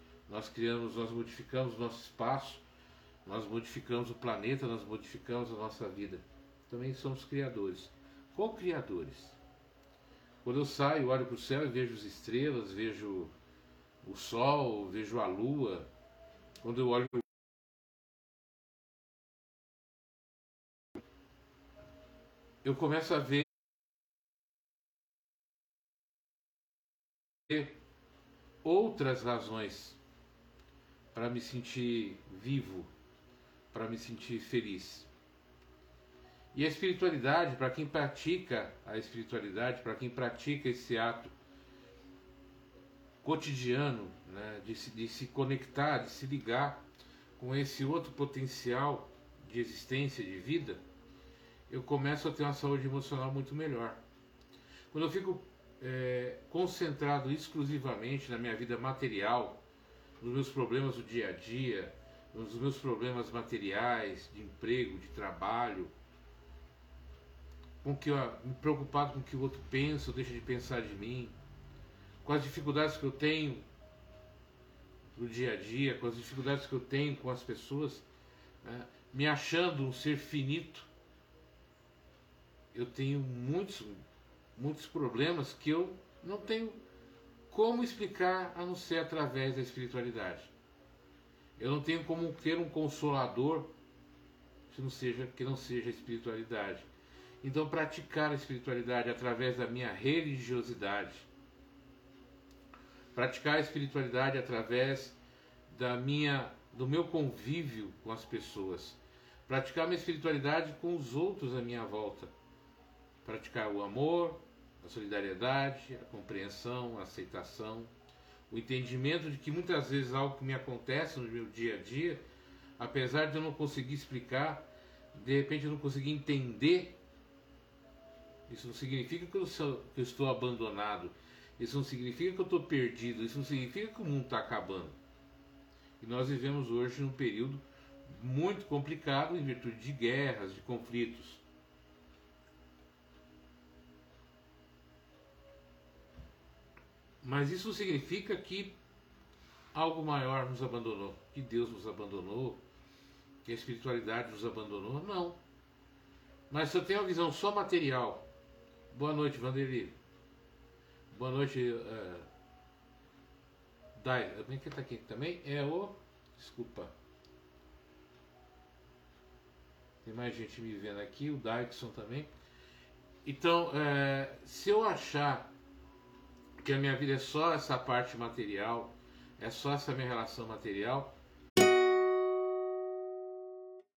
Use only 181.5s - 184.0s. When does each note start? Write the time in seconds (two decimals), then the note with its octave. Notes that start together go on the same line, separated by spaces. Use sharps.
181.57 F#4 D#5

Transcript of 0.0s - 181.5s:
nós criamos, nós modificamos nosso espaço, nós modificamos o planeta, nós modificamos a nossa vida. Também somos criadores co-criadores. Quando eu saio, olho para o céu e vejo as estrelas, vejo o sol, vejo a lua. Quando eu olho eu começo a ver outras razões para me sentir vivo, para me sentir feliz. E a espiritualidade, para quem pratica a espiritualidade, para quem pratica esse ato cotidiano né, de, se, de se conectar, de se ligar com esse outro potencial de existência, de vida, eu começo a ter uma saúde emocional muito melhor. Quando eu fico é, concentrado exclusivamente na minha vida material, nos meus problemas do dia a dia, nos meus problemas materiais, de emprego, de trabalho, com que eu, me preocupado com o que o outro pensa ou deixa de pensar de mim, com as dificuldades que eu tenho no dia a dia, com as dificuldades que eu tenho com as pessoas, né, me achando um ser finito, eu tenho muitos, muitos problemas que eu não tenho como explicar a não ser através da espiritualidade. Eu não tenho como ter um consolador que não seja, que não seja a espiritualidade. Então, praticar a espiritualidade através da minha religiosidade, praticar a espiritualidade através da minha, do meu convívio com as pessoas, praticar a minha espiritualidade com os outros à minha volta, praticar o amor, a solidariedade, a compreensão, a aceitação, o entendimento de que muitas vezes algo que me acontece no meu dia a dia, apesar de eu não conseguir explicar, de repente eu não conseguir entender isso não significa que eu, sou, que eu estou abandonado. Isso não significa que eu estou perdido. Isso não significa que o mundo está acabando. E nós vivemos hoje num período muito complicado em virtude de guerras, de conflitos. Mas isso significa que algo maior nos abandonou, que Deus nos abandonou, que a espiritualidade nos abandonou. Não. Mas se eu tenho uma visão só material Boa noite, Vanderlei. Boa noite, uh, Dai. Quem está aqui também? É o. Desculpa. Tem mais gente me vendo aqui, o Dyson também. Então, é, se eu achar que a minha vida é só essa parte material, é só essa minha relação material,